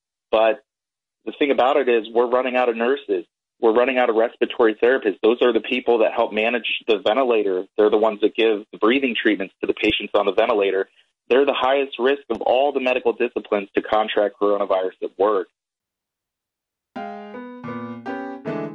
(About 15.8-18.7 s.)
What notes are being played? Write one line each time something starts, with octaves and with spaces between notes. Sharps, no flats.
G#3 F5 G5
B3
A#2 B3
B3 C#4 G4
D3 E3 G#3 A3 D4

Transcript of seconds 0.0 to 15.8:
But the thing about it is, we're running out of nurses we're running out of respiratory therapists. Those are the people that help manage the ventilator. They're the ones that give the breathing treatments to the patients on the ventilator. They're the highest risk of all the medical disciplines to contract coronavirus at work.